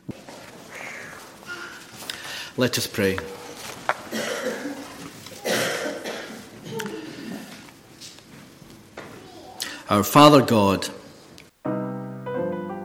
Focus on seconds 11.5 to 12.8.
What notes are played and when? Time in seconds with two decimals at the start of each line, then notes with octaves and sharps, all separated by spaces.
11.65 C3 G3 B3 D#4 D#5
12.26 B4
12.34 G2 F3 B3 C5
12.52 B4
12.69 G4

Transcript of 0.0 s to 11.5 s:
Let us pray. Our Father God,